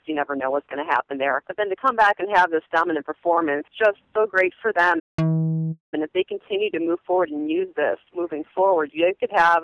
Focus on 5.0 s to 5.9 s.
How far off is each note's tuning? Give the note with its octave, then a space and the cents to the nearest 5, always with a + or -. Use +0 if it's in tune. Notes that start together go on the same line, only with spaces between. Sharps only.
E3 -45